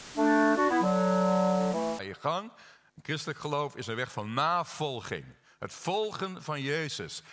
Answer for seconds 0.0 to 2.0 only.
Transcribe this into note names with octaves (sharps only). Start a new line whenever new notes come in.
A3 D4
D4 F#4
B3 E4
D3 F#3
E3 A3